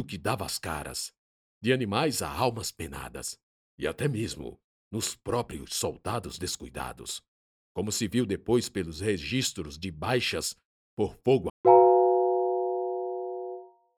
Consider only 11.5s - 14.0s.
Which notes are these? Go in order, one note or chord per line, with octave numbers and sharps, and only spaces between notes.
F#4 B4 F5 G#5 A#5